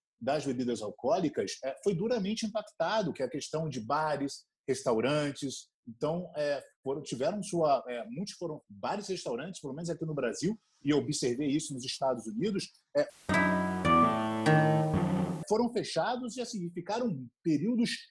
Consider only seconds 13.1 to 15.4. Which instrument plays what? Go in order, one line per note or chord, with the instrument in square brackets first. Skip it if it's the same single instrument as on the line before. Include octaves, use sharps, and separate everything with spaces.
[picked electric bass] F#2 [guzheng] D#4 E4
[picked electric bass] E2 [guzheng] D5
[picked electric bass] A2
[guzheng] D#3
[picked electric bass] F#2 F3